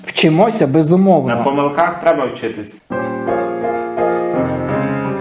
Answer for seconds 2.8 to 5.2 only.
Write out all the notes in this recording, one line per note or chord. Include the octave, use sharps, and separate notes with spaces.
A#2 G3 C#4 G4 C5
F3 A#3 F4 G#4 C#5
A#3 F4 G#4
F3 A#3 F4 G#4 D#5
F2 C3 D#3
C#3 G#3 C4
G3